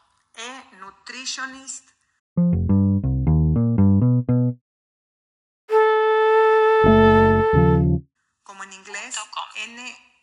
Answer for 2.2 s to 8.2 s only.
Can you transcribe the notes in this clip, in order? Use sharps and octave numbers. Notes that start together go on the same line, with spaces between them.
F3
F1
G2
C2
D#2
A#2
G2
B2
B2
A4
F#1 C#3 A3
D#2 C#3 F3